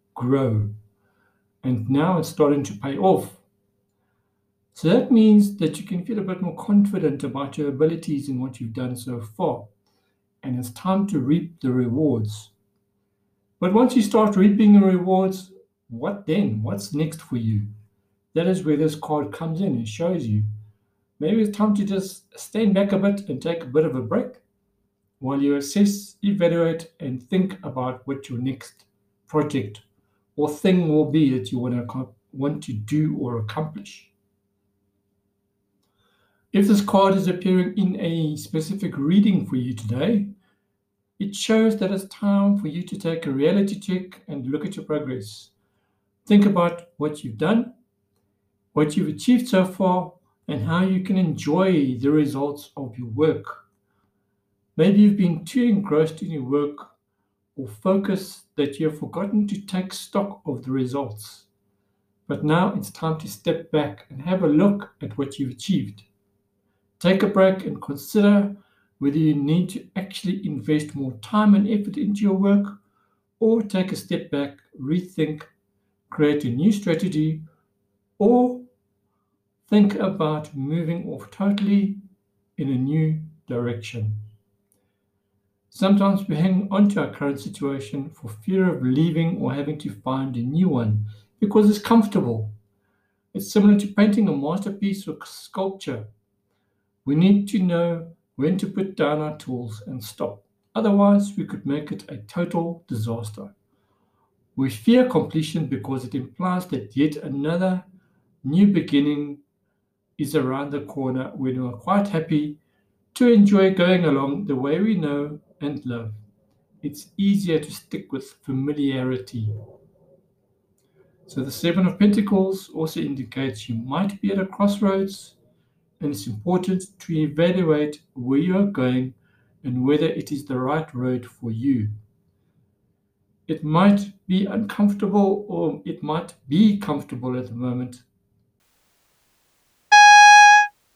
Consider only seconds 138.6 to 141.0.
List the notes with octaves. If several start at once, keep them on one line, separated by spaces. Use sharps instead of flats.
G#5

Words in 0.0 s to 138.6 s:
grow. And now it's starting to pay off. So that means that you can feel a bit more confident about your abilities and what you've done so far. And it's time to reap the rewards. But once you start reaping the rewards, what then? What's next for you? That is where this card comes in and shows you maybe it's time to just stand back a bit and take a bit of a break while you assess, evaluate, and think about what your next project or thing will be that you want to want to do or accomplish. If this card is appearing in a specific reading for you today, it shows that it's time for you to take a reality check and look at your progress. Think about what you've done, what you've achieved so far, and how you can enjoy the results of your work. Maybe you've been too engrossed in your work or focus that you have forgotten to take stock of the results. But now it's time to step back and have a look at what you've achieved. Take a break and consider whether you need to actually invest more time and effort into your work or take a step back, rethink, create a new strategy, or think about moving off totally in a new direction. Sometimes we hang on to our current situation for fear of leaving or having to find a new one because it's comfortable. It's similar to painting a masterpiece or sculpture. We need to know when to put down our tools and stop. Otherwise, we could make it a total disaster. We fear completion because it implies that yet another new beginning is around the corner when we're quite happy to enjoy going along the way we know and love. It's easier to stick with familiarity. So the Seven of Pentacles also indicates you might be at a crossroads, and it's important to evaluate where you are going and whether it is the right road for you. It might be uncomfortable or it might be comfortable at the moment,